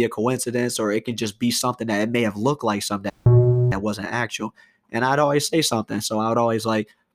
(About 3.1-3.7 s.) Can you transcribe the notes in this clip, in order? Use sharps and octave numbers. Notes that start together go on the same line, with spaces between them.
B2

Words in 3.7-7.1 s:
that wasn't actual and i'd always say something so i would always like